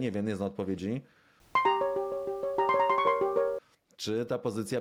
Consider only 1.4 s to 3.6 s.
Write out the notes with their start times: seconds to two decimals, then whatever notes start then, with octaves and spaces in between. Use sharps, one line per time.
1.55 C6
1.65 G4 A#5
1.81 C#5
1.96 G4
2.12 C#5
2.27 G4
2.43 C#5
2.58 G4 A#5
2.69 C6
2.74 C#5
2.80 A#5
2.90 G4 C6
2.98 C#6
3.05 A#4 C#5 C6
3.21 G4
3.36 A#4 C#5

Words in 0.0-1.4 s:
nie wiem, nie znam odpowiedzi,